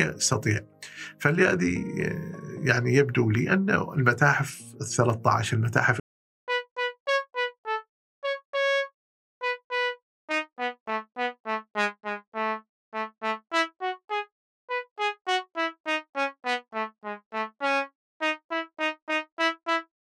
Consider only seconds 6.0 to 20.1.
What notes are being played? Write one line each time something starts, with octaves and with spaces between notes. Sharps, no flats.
B4
B4
C#5
B4
A4
C#5
C#5
B4
B4
D#4
B3
A3
B3
A3
G#3
G#3
A3
A3
A3
E4
F#4
G#4
B4
G#4
F#4
E4
D#4
C#4
B3
A3
G#3
A3
C#4
D#4
E4
D#4
D#4
E4
E4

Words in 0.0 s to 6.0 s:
يستطيع. فالذي يعني يبدو لي أن المتاحف ال 13 المتاحف